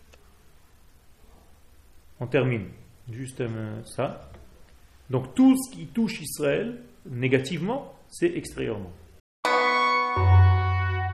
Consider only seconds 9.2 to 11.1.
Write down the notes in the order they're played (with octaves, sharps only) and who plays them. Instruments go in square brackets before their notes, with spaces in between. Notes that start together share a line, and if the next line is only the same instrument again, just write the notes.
[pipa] B3 [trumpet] C#6
[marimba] F#2 [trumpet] F#4